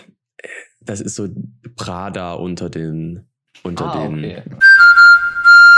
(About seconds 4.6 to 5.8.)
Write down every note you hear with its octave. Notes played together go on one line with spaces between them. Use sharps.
G6
F6
F6
F6